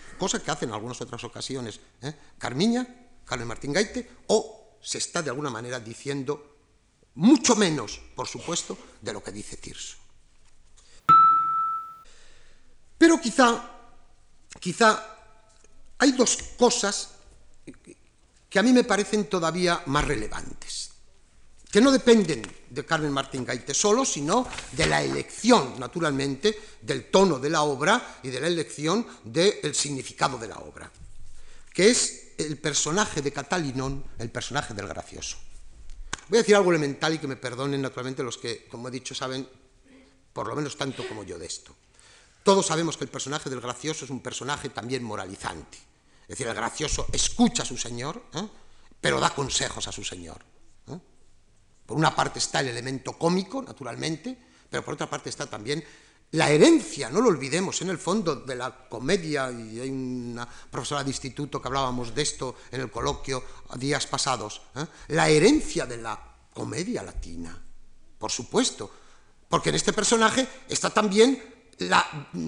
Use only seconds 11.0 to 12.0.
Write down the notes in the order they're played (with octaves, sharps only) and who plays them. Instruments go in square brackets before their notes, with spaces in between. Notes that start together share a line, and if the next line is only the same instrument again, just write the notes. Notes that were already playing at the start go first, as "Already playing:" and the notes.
[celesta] E6